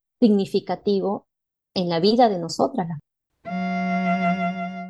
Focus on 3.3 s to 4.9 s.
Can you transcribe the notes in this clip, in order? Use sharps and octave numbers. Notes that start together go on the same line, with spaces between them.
F#3 F5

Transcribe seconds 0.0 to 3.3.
significativo en la vida de nosotras.